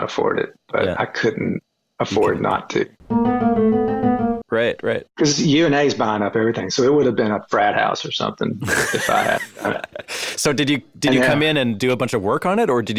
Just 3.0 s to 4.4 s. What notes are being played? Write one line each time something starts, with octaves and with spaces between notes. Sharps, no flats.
A#3
B3
A#3
A3
B3
C4
B3
A#3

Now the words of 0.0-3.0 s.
afford it, but Yeah. I couldn't afford couldn't. not to